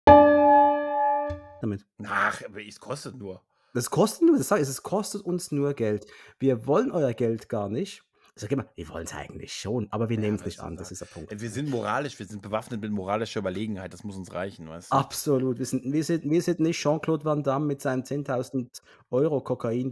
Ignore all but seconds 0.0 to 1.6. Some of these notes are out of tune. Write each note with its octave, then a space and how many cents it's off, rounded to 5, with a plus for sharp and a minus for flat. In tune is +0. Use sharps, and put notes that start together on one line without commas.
D4 +0 D5 +0 G#5 +40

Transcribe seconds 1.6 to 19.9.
damit? Ach, aber es kostet nur. Das kostet nur, das sage ich, es kostet uns nur Geld. Wir wollen euer Geld gar nicht. Ich sage immer, wir wollen es eigentlich schon, aber wir nehmen es nicht an, das ist der Punkt. Wir sind moralisch, wir sind bewaffnet mit moralischer Überlegenheit, das muss uns reichen, weißt du? Absolut. Wir sind, wir sind, wir sind nicht Jean-Claude Van Damme mit seinen 10.000 Euro Kokain.